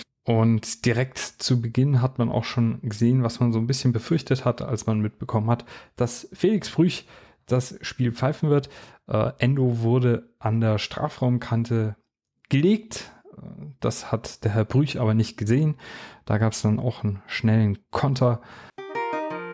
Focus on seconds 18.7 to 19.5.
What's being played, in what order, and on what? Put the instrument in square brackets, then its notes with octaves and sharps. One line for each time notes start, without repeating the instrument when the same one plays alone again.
[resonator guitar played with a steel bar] G4
[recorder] D#4
[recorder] F4 [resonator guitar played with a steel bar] A#4
[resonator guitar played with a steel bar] D#4
[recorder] G4
[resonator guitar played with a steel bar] F3 [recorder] A#4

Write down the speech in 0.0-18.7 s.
Und direkt zu Beginn hat man auch schon gesehen, was man so ein bisschen befürchtet hat, als man mitbekommen hat, dass Felix Brüch das Spiel pfeifen wird. Äh, Endo wurde an der Strafraumkante gelegt. Das hat der Herr Brüch aber nicht gesehen. Da gab es dann auch einen schnellen Konter,